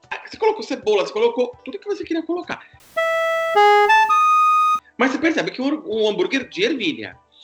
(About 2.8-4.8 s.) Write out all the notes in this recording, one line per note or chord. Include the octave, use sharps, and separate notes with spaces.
E5
G#4
A5
D#6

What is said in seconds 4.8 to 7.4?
Mas você percebe que um, um hambúrguer de ervilha.